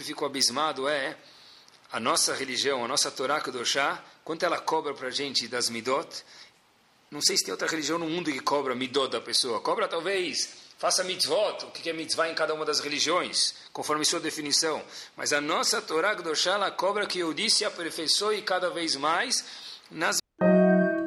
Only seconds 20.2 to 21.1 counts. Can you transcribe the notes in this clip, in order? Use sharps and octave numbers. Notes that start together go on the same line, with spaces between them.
F#3 E4 F#4 D#5 G6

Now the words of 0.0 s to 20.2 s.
fico abismado, é a nossa religião, a nossa Torá Kedoshá, quanto ela cobra para a gente das midot, não sei se tem outra religião no mundo que cobra midot da pessoa. Cobra talvez, faça mitzvot, o que é mitzvah em cada uma das religiões, conforme sua definição. Mas a nossa Torá Kedoshá, ela cobra que eu disse aperfeiçoe cada vez mais nas